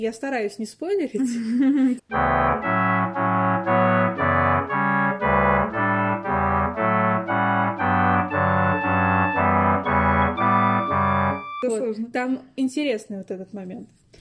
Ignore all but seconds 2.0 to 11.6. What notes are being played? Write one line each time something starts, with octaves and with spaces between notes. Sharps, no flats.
D2 C#3 E3 B3 G5
A2 F#3 C#4 E5
A2 F#3 C#4
A2 F#3 B3 C#5
F#2 C#3 E3 B3 D5
C#3 G3 C#4 C#5
D2 C#3 G3 B4
A2 G3 D4 A4
E2 C#3 G3 G4
A2 F#3 A3 A4
A2 G3 C#4 F#5
G2 F#3 B3 D4 G5
G2 D3 F#3 A5
G2 F#3 C#4
F#2 E3 G3 B3
E2 C#3 G3 B3 C#6
A2 G3 B3 D6
F#2 C#3 G3